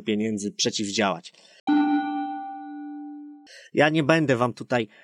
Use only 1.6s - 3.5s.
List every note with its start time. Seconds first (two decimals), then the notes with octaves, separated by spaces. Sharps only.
1.67 D4 G5